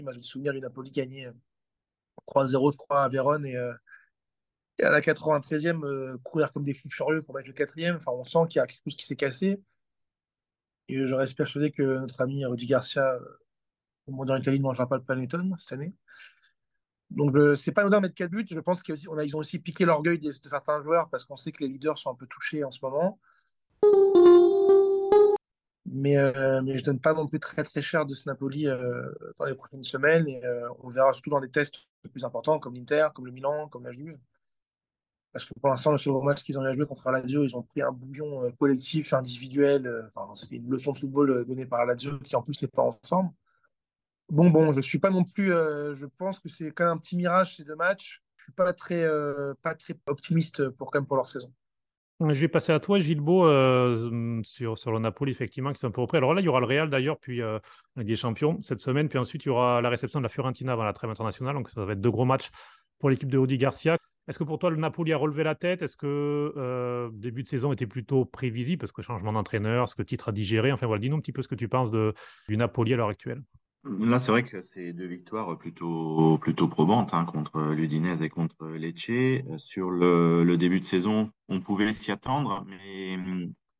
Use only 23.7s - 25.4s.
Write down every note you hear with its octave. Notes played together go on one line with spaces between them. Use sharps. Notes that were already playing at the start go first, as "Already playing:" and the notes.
G#4
G4
F4
F4
G4
G#4